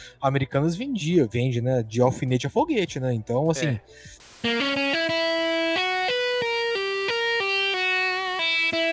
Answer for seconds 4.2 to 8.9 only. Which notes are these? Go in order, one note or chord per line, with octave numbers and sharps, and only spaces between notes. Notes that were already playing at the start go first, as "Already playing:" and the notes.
A#3
C#4
C#4
E4
E4
F#4
B4
A#4
G4
A#4
G4
F#4
E4
E4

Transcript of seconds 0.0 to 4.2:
americanas vendia, vende, né, de alfinete a foguete, né? Então, assim, é